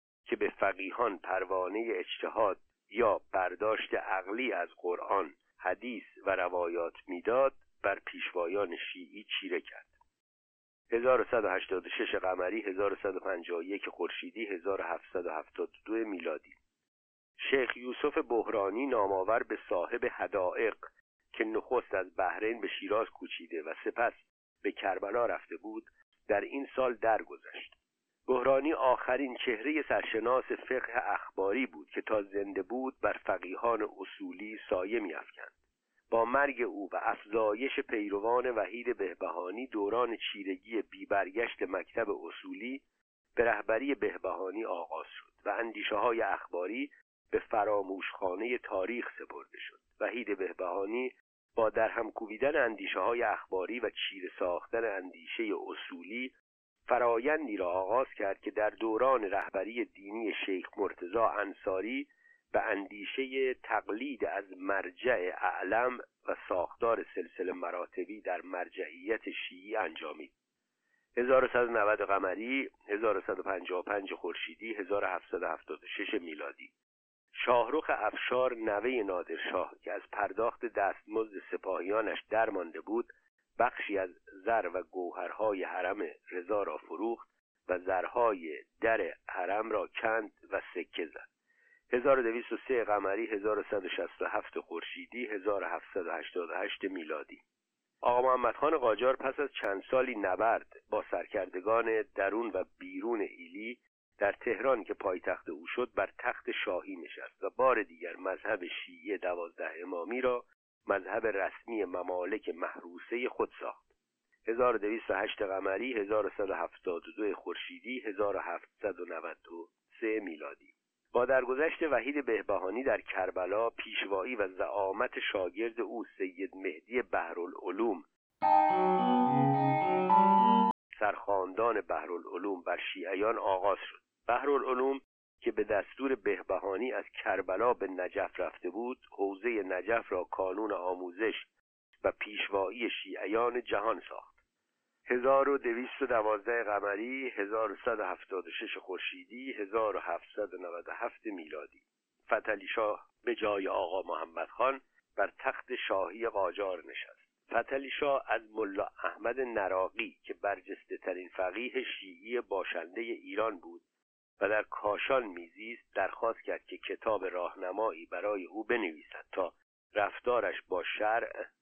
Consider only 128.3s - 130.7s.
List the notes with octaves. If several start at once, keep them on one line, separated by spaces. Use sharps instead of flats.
D#4 G5 A5
F#3
B3
C#3
D#4
F#3
G3 A5 B5
A#3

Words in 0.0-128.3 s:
که به فقیهان پروانه اجتهاد یا برداشت عقلی از قرآن حدیث و روایات می‌داد بر پیشوایان شیعی چیره کرد. 1186 قمری 1151 خورشیدی 1772 میلادی. شیخ یوسف بحرانی نامآور به صاحب حدائق که نخست از بحرین به شیراز کوچیده و سپس به کربلا رفته بود در این سال درگذشت. بحرانی آخرین چهره سرشناس فقه اخباری بود که تا زنده بود بر فقیهان اصولی سایه میافکند. با مرگ او و افزایش پیروان وحید بهبهانی دوران چیرگی بیبرگشت مکتب اصولی به رهبری بهبهانی آغاز شد و اندیشه های اخباری به فراموشخانه تاریخ سپرده شد. وحید بهبهانی با درهم کوبیدن اندیشه های اخباری و چیره ساختن اندیشه اصولی فرایندی را آغاز کرد که در دوران رهبری دینی شیخ مرتزا انصاری به اندیشه تقلید از مرجع اعلم و ساختار سلسله مراتبی در مرجعیت شیعی انجامید 1190 قمری 1155 خورشیدی 1776 میلادی. شاهرخ افشار نوه نادرشاه که از پرداخت دستمزد سپاهیانش درمانده بود بخشی از زر و گوهرهای حرم رضا را فروخت و زرهای در حرم را کند و سکه زد. 1203 قمری 1167 خورشیدی 1788 میلادی. آقا محمد خان قاجار پس از چند سالی نبرد با سرکردگان درون و بیرون ایلی در تهران که پایتخت او شد بر تخت شاهی نشست و بار دیگر مذهب شیعه دوازده امامی را مذهب رسمی ممالک محروسه خود ساخت. 1208 قمری 1172 خورشیدی 1793 میلادی. با درگذشت وحید بهبهانی در کربلا پیشوایی و زعامت شاگرد او سید مهدی بحرالعلوم